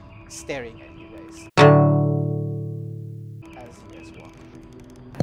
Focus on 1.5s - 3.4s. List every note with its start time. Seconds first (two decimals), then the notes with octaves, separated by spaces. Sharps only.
1.57 A2 D3 F#3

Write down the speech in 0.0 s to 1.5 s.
staring at you guys